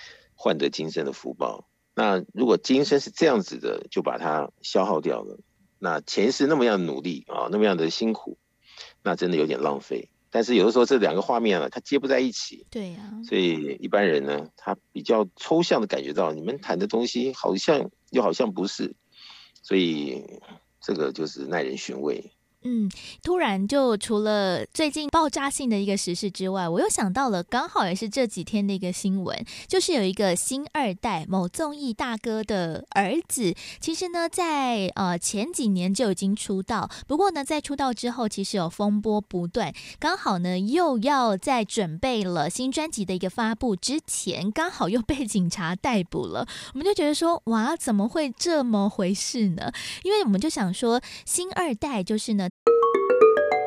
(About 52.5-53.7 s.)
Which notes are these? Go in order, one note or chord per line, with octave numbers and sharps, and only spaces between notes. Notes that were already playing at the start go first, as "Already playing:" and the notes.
A#4
C#6
G4
B4
A4
D5
F#5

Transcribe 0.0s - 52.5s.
换得今生的福报，那如果今生是这样子的，就把它消耗掉了，那前世那么样努力啊，那么样的辛苦，那真的有点浪费。但是有的时候这两个画面啊，它接不在一起。对呀、啊。所以一般人呢，他比较抽象的感觉到你们谈的东西好像又好像不是，所以这个就是耐人寻味。嗯，突然就除了最近爆炸性的一个时事之外，我又想到了，刚好也是这几天的一个新闻，就是有一个新二代某综艺大哥的儿子，其实呢，在呃前几年就已经出道，不过呢，在出道之后，其实有风波不断，刚好呢又要在准备了新专辑的一个发布之前，刚好又被警察逮捕了，我们就觉得说，哇，怎么会这么回事呢？因为我们就想说，新二代就是呢。